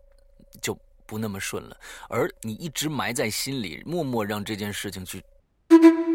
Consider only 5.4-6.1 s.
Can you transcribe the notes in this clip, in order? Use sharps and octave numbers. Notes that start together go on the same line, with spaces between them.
E4
E4